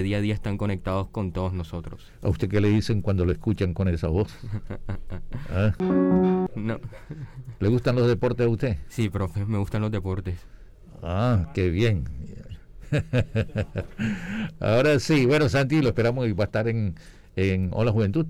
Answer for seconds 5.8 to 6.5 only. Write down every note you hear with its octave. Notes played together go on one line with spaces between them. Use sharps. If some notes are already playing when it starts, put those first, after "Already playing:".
Already playing: F#3
C#4 F#4
F#3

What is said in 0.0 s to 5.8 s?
día a día están conectados con todos nosotros. ¿A usted qué le dicen cuando lo escuchan con esa voz? ¿Ah?